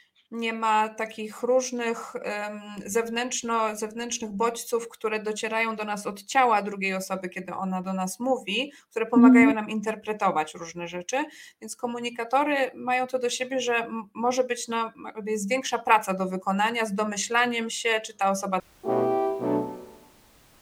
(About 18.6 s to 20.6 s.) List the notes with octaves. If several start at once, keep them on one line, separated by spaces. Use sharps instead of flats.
B2 A3 C#4 E4 G4
B2 F#3 A3 D4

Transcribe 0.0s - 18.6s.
Nie ma takich różnych zewnętrzno, zewnętrznych bodźców, które docierają do nas od ciała drugiej osoby, kiedy ona do nas mówi, które pomagają mhm. nam interpretować różne rzeczy. Więc komunikatory mają to do siebie, że może być na, jest większa praca do wykonania z domyślaniem się, czy ta osoba